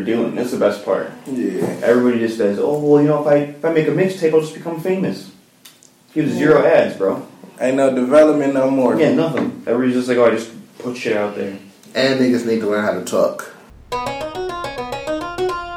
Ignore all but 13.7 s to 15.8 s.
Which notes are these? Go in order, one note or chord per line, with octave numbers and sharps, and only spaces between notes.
B3
C#4
D#4
F#4
F4
C#4
B3
C#4
D#4
F4
F#4
F4